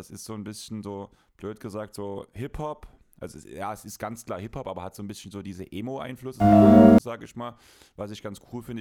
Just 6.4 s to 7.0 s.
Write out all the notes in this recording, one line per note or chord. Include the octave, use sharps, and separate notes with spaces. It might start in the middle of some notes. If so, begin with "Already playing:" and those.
Already playing: G#2 F5
E5
G3 A#3
C#5